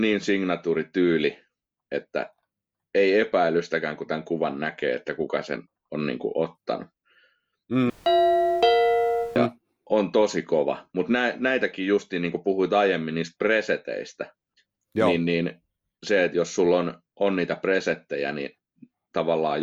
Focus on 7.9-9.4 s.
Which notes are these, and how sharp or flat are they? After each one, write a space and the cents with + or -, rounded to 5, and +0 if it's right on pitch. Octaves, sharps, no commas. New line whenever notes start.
F4 +45 F5 -45
A#4 +0 F5 +15